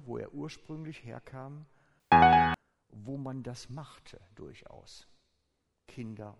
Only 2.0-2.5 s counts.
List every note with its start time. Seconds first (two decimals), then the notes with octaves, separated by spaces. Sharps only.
2.12 E2 G#5
2.22 F#5
2.33 G#5